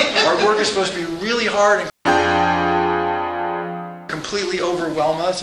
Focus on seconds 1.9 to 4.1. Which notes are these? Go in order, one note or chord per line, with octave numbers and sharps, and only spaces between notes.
F2 D4 F4 G#4 G5 G6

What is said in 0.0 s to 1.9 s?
Our work is supposed to be really hard and